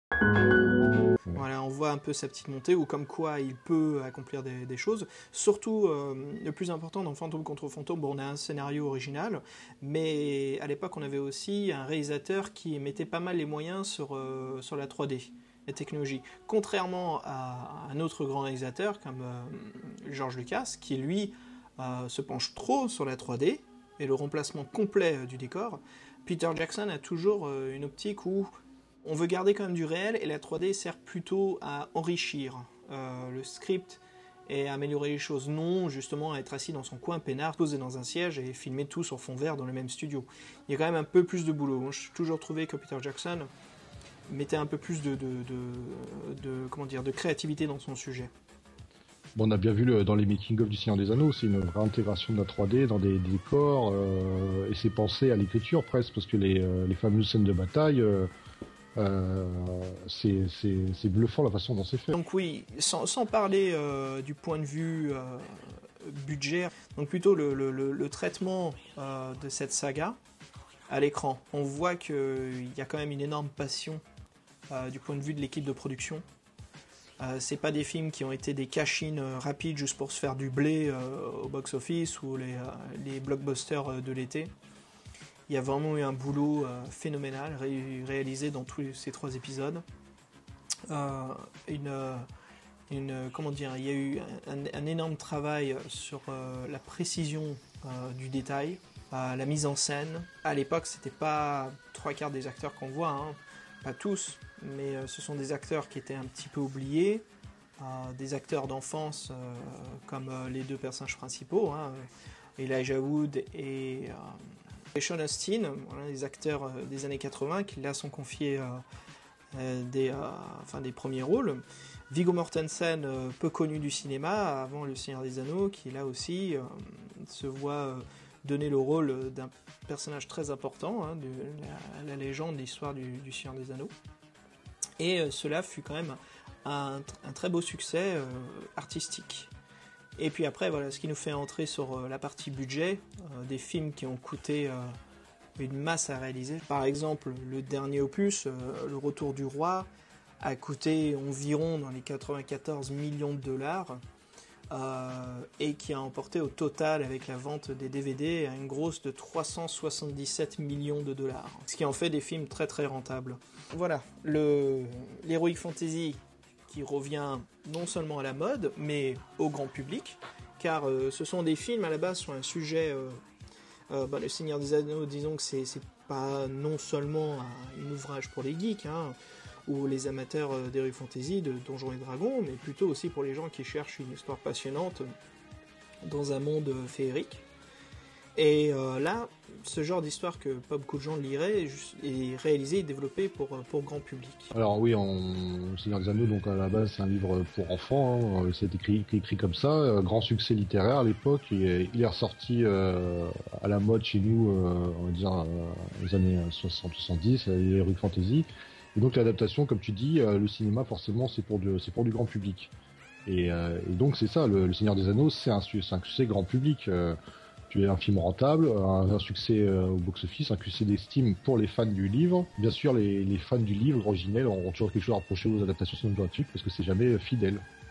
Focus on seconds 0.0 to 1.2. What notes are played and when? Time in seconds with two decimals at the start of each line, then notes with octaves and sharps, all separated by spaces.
0.12 G#6
0.21 G#2 F#6
0.36 F#3 B3 G#6
0.51 G#2 F#6
0.65 F#3 B3
0.80 A2
0.95 F#3 A3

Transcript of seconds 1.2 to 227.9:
Voilà, on voit un peu sa petite montée, ou comme quoi il peut accomplir des, choses. Surtout, euh, le plus important dans Fantôme contre Fantôme, bon, on a un scénario original, mais à l'époque, on avait aussi un réalisateur qui mettait pas mal les moyens sur, euh, sur la 3D, la technologie. Contrairement à un autre grand réalisateur comme euh, George Lucas, qui lui se penche trop sur la 3D et le remplacement complet du décor, Peter Jackson a toujours une optique où on veut garder quand même du réel et la 3D sert plutôt à enrichir euh, le script et à améliorer les choses. Non, justement, à être assis dans son coin peinard, posé dans un siège et filmer tout sur fond vert dans le même studio. Il y a quand même un peu plus de boulot. J'ai toujours trouvé que Peter Jackson mettait un peu plus de, créativité dans son sujet. On a bien vu dans les making-of du Seigneur des Anneaux, c'est une vraie intégration de la 3D dans des, décors, euh, et c'est pensé à l'écriture presque, parce que les, euh, les fameuses scènes de bataille, c'est c'est- bluffant la façon dont c'est fait. Donc oui, sans, parler euh, du point de vue euh, budget, donc plutôt le, traitement euh, de cette saga à l'écran. On voit qu'il y a quand même une énorme passion euh, du point de vue de l'équipe de production. Euh, c'est pas des films qui ont été des euh, rapides juste pour se faire du blé euh, au box-office ou les, euh, blockbusters euh, de l'été. Il y a vraiment eu un boulot euh, phénoménal ré- réalisé dans tous ces trois épisodes. Euh, une, euh, une, comment dire, il y a eu un, énorme travail sur la précision du détail, la mise en scène. À l'époque, c'était pas trois quarts des acteurs qu'on voit, hein, pas tous, mais ce sont des acteurs qui étaient un petit peu oubliés, des acteurs d'enfance comme les deux personnages principaux, hein, Elijah Wood et, Sean Astin, voilà, des acteurs euh, des années 80 qui là sont confiés des, enfin, des premiers rôles. Viggo Mortensen, euh, peu connu du cinéma, avant Le Seigneur des Anneaux, qui là aussi euh, se voit donner le rôle d'un personnage très important, hein, de la, légende, l'histoire du, du Seigneur des Anneaux. Et cela fut quand même un, très beau succès artistique. Et puis après, voilà, ce qui nous fait entrer sur euh, la partie budget, euh, des films qui ont coûté euh, une masse à réaliser. Par exemple, le dernier opus, Le Retour du Roi, a coûté environ dans les 94 millions de dollars. et qui a emporté au total avec la vente des DVD une grosse de 377 millions de dollars. Ce qui en fait des films très très rentables. Voilà, le l'heroic fantasy qui revient non seulement à la mode, mais au grand public, car euh, ce sont des films à la base sur un sujet. Euh, euh, bah, le Seigneur des Anneaux, disons que c'est pas non seulement un, ouvrage pour les geeks, hein, ou les amateurs d'heroic fantasy, de Donjons et Dragons, mais plutôt aussi pour les gens qui cherchent une histoire passionnante dans un monde féerique. Et euh, là, ce genre d'histoire que pas beaucoup de gens liraient est réalisé et développé pour, euh, pour grand public. Alors oui, on... Seigneur des Anneaux, donc à la base c'est un livre pour enfants, hein. c'est écrit, écrit comme ça, euh, grand succès littéraire à l'époque, et il est ressorti euh, à la mode chez nous, euh, on va dire, les années 60-70, les Heroic Fantasy, et donc l'adaptation, comme tu dis, le cinéma forcément c'est pour, du- pour du grand public. Et, et donc c'est ça, le, Seigneur des Anneaux, c'est un, un succès grand public. Tu es un film rentable, un, un succès euh, au box-office, un succès d'estime pour les fans du livre. Bien sûr, les, les fans du livre originel auront toujours quelque chose à reprocher aux adaptations cinématographiques parce que c'est jamais euh, fidèle.